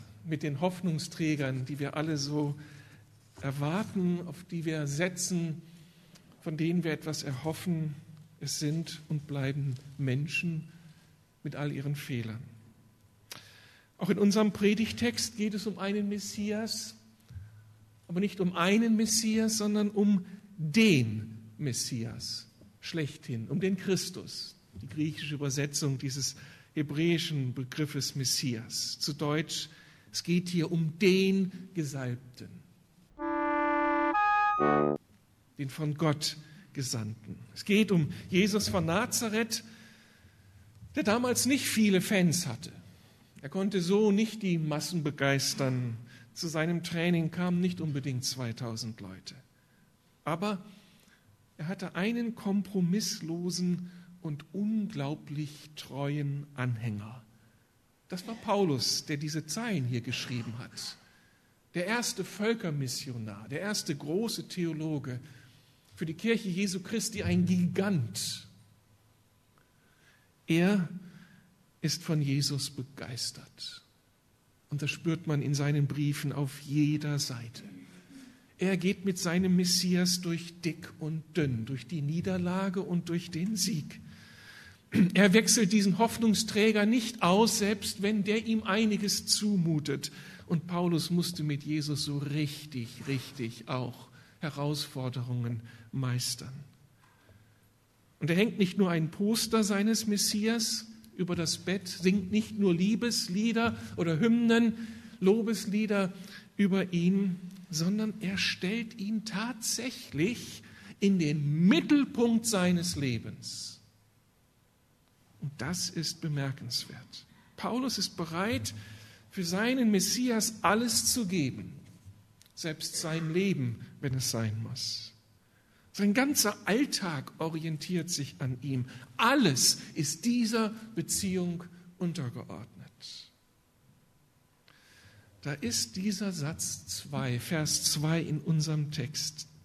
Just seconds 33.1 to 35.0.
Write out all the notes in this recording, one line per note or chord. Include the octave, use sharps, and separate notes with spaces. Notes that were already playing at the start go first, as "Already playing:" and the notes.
D4 E4
G#5 D#6
D2 F#4